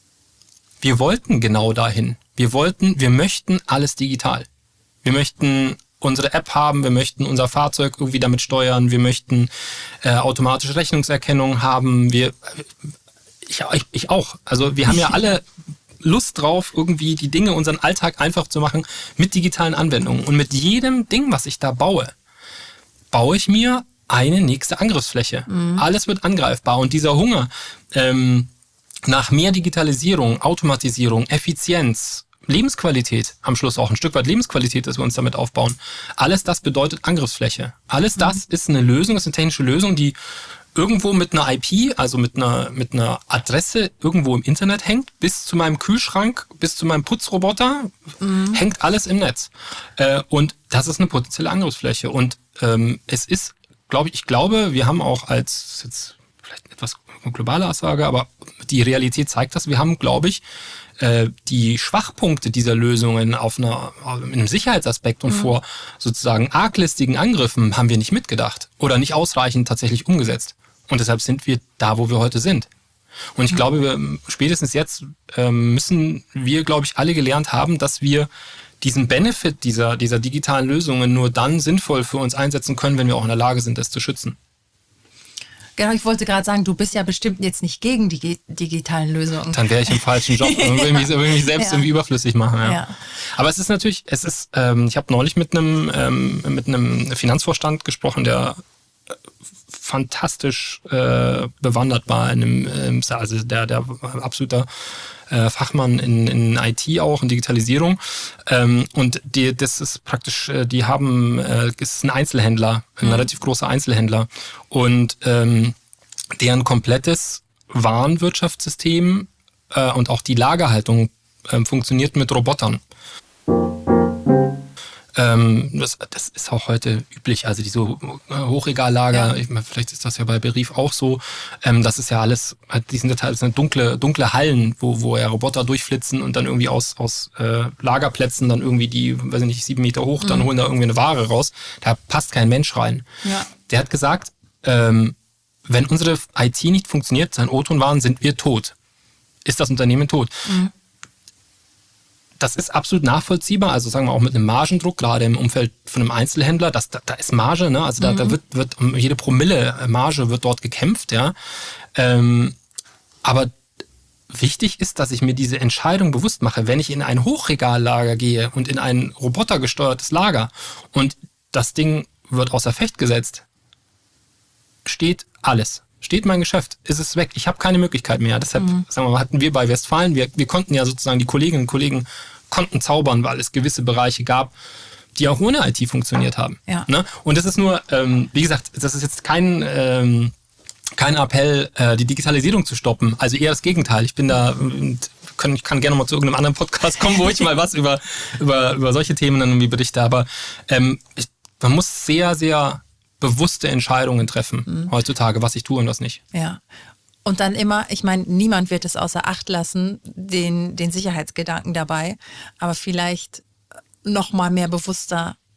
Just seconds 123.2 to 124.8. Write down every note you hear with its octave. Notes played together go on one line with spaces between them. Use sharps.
F2 D#3 A#3 F4
F2 D#3 A#3 F4
C#3 G3 C4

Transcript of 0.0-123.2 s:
Wir wollten genau dahin. Wir wollten, wir möchten alles digital. Wir möchten unsere App haben, wir möchten unser Fahrzeug irgendwie damit steuern, wir möchten äh, automatische Rechnungserkennung haben, wir ich, ich, ich auch. Also wir haben ja alle Lust drauf, irgendwie die Dinge, unseren Alltag einfach zu machen mit digitalen Anwendungen. Und mit jedem Ding, was ich da baue, baue ich mir eine nächste Angriffsfläche. Mhm. Alles wird angreifbar und dieser Hunger ähm, nach mehr Digitalisierung, Automatisierung, Effizienz, Lebensqualität, am Schluss auch ein Stück weit Lebensqualität, dass wir uns damit aufbauen. Alles das bedeutet Angriffsfläche. Alles das mhm. ist eine Lösung, ist eine technische Lösung, die irgendwo mit einer IP, also mit einer, mit einer Adresse irgendwo im Internet hängt, bis zu meinem Kühlschrank, bis zu meinem Putzroboter, mhm. hängt alles im Netz. Äh, und das ist eine potenzielle Angriffsfläche. Und ähm, es ist, glaube ich, ich glaube, wir haben auch als jetzt vielleicht etwas globale Aussage, aber die Realität zeigt das. Wir haben, glaube ich, äh, die Schwachpunkte dieser Lösungen auf einer, in einem Sicherheitsaspekt und mhm. vor sozusagen arglistigen Angriffen haben wir nicht mitgedacht oder nicht ausreichend tatsächlich umgesetzt. Und deshalb sind wir da, wo wir heute sind. Und ich mhm. glaube, wir, spätestens jetzt ähm, müssen wir, glaube ich, alle gelernt haben, dass wir diesen Benefit dieser, dieser digitalen Lösungen nur dann sinnvoll für uns einsetzen können, wenn wir auch in der Lage sind, das zu schützen. Genau, ich wollte gerade sagen, du bist ja bestimmt jetzt nicht gegen die digitalen Lösungen. Dann wäre ich im falschen Job und würde mich, würde mich selbst ja. irgendwie überflüssig machen. Ja. ja. Aber es ist natürlich, es ist, ähm, ich habe neulich mit einem ähm, mit einem Finanzvorstand gesprochen, der fantastisch äh, bewandert war in einem, ähm, also der, der absoluter äh, Fachmann in, in IT auch, in Digitalisierung. Ähm, und die, das ist praktisch, äh, die haben, äh, ist ein Einzelhändler, ein mhm. relativ großer Einzelhändler. Und ähm, deren komplettes Warenwirtschaftssystem äh, und auch die Lagerhaltung äh, funktioniert mit Robotern.